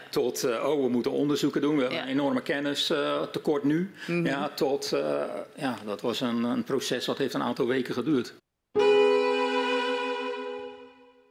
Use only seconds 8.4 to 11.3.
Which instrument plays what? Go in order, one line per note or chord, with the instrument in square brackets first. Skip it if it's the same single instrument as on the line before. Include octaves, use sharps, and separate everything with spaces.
[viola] C4 B4 [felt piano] G#4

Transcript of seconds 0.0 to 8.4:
Tot, uh, oh, we moeten onderzoeken doen. We hebben ja. een enorme kennistekort nu. Mm -hmm. Ja, tot, ja, dat was een, een, proces dat heeft een aantal weken geduurd.